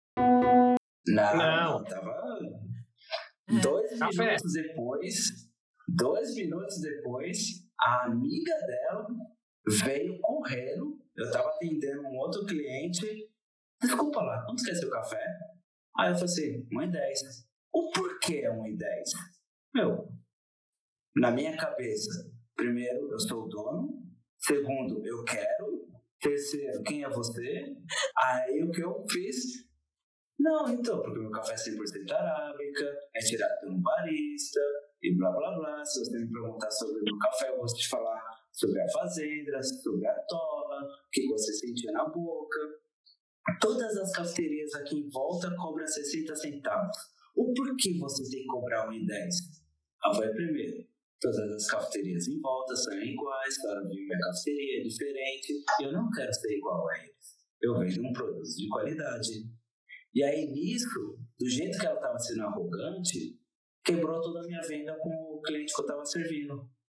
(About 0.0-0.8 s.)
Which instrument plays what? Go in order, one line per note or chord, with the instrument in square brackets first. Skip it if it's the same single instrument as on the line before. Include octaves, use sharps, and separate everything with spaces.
[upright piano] B3
B3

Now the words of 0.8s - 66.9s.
Não, não, tava. É. Dois café. minutos depois, dois minutos depois, a amiga dela veio correndo. Eu tava atendendo um outro cliente. Desculpa lá, quanto quer seu café? Aí eu falei assim, 1,10. O porquê é 1,10? Meu, na minha cabeça, primeiro, eu sou o dono. Segundo, eu quero. Terceiro, quem é você? Aí o que eu fiz? Não, então, porque meu café é 100% arábica, é tirado por um barista, e blá blá blá. Se você me perguntar sobre o meu café, eu vou te falar sobre a fazenda, sobre a tola, o que você sentia na boca. Todas as cafeterias aqui em volta cobram 60 centavos. O porquê você tem que cobrar 1,10? Ah, foi primeiro. Todas as cafeterias em volta são iguais, vir minha cafeteria é diferente. E eu não quero ser igual a eles. Eu vendo um produto de qualidade. E aí, nisso, do jeito que ela estava sendo arrogante, quebrou toda a minha venda com o cliente que eu estava servindo.